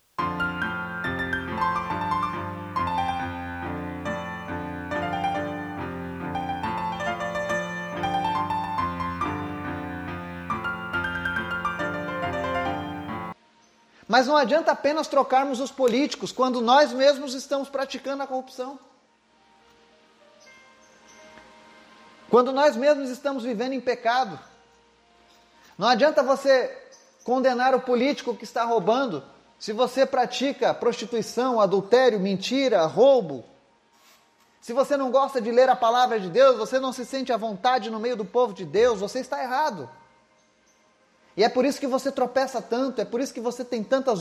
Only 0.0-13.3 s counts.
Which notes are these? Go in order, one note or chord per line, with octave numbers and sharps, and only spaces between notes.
F2 D3 F3 C6
F6
A2 F3 G6
F2 C3 F3 A6
A6
G6
A2 F3
A5
C6
D6
G2 F3 A5
A5
C6
D6
G2 F3
F2 F3 C6
A5
G5
G5
F2 F3
F2 D3 F3
A2 F3 D5
F2 D3 F3
G2 D3 F3 D5
F5
G5
G5
G2 D3 F3 D5
F2 C3 F3
F2 D3 F3
G5
G5
A2 F3 A5
A5
G5
D5
A2 F3 F5
D5
D5
A2 F3 D5
G2 D3 F3
G5
G5
A5
G2 F3 C6
A5
A5
F2 F3 C6
C6
G2 D3 F3 D6
F2 D3 F3
F2 F3
A2 F3 D6
F6
F2 F3 F6
G6
G6
G6
A2 F3 G6
F6
D6
G2 D3 F3 D5
D5
C5
F2 C3 F3 F5
D5
C5
F5
G2 D3 F3 G5
A2 F3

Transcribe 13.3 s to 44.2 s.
Mas não adianta apenas trocarmos os políticos quando nós mesmos estamos praticando a corrupção. Quando nós mesmos estamos vivendo em pecado. Não adianta você condenar o político que está roubando se você pratica prostituição, adultério, mentira, roubo. Se você não gosta de ler a palavra de Deus, você não se sente à vontade no meio do povo de Deus, você está errado. E é por isso que você tropeça tanto, é por isso que você tem tantas